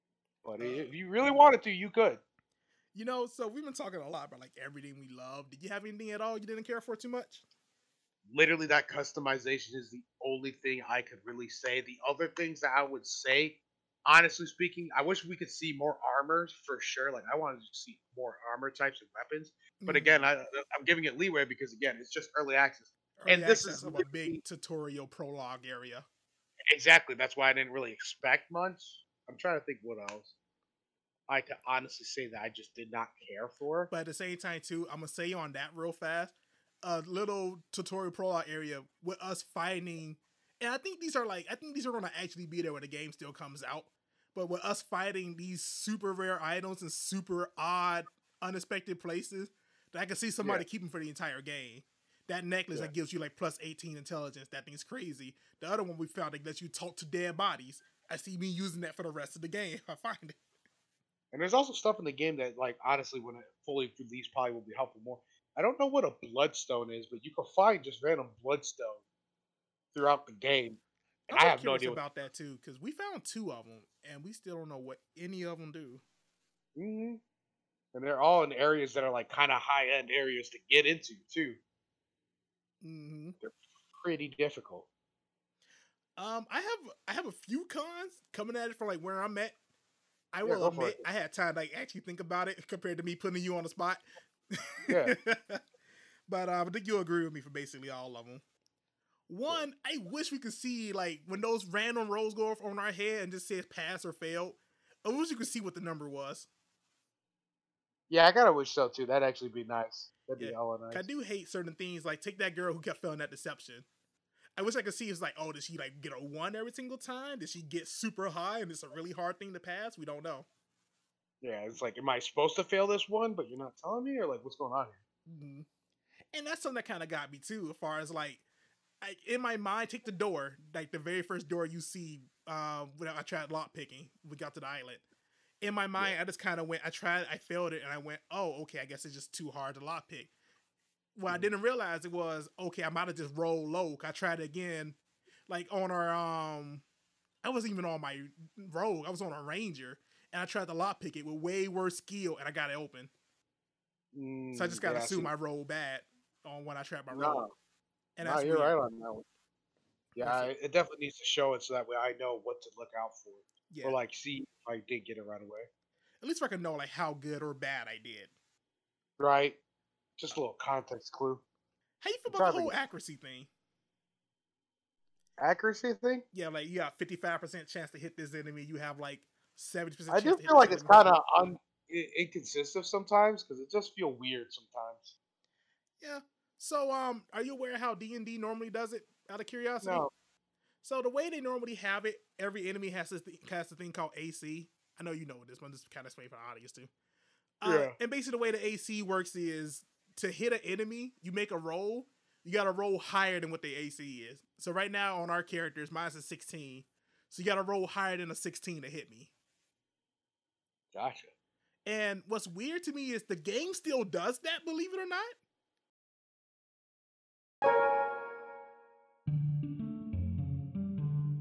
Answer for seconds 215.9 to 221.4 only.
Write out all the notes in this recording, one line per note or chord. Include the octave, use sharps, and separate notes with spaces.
A#4 C#5 G#5
D3
D4
A3
F2
C#3
G3
D3